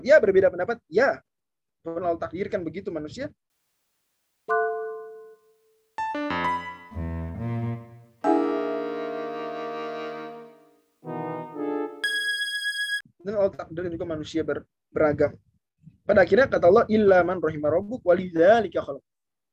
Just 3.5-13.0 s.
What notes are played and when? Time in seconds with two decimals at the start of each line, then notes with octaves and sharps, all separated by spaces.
4.48 A4 F5 C6 D6 F#6
5.98 A5
6.15 D4
6.30 F2
6.44 B5
6.93 E2
7.38 A#2
8.24 D#3 A#3 D4 E4 G#4 E5 F#5 G#5
11.04 B2 D#3 E3 B3 D#4 F#4
11.54 D4 D#4 F4 G#4 A4
12.04 G#6